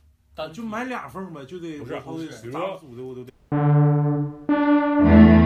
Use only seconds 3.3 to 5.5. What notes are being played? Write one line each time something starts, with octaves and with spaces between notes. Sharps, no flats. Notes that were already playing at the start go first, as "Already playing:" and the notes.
D3
D4
E2 A3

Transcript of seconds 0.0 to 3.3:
但就买俩缝呗，就得不是比如说杂组的我都得。